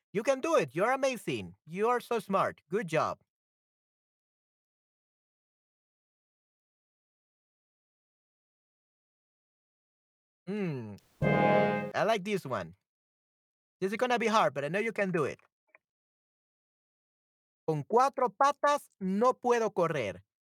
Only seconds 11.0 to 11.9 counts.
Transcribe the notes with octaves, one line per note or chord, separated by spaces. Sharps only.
D#1 G#2 D3 F#3 G#3 C5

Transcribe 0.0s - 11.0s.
You can do it. You're amazing. You are so smart. Good job. Mm,